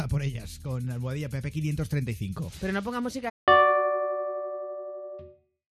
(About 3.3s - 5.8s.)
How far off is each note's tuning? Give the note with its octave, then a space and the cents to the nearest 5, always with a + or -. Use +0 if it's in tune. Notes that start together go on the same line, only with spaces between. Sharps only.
F#4 +0 D5 +0